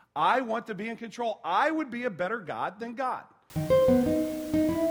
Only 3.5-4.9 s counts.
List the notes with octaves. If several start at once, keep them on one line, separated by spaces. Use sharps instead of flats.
D#3
C5
B3
D#4
D#4
E4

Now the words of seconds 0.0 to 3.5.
I want to be in control. I would be a better God than God.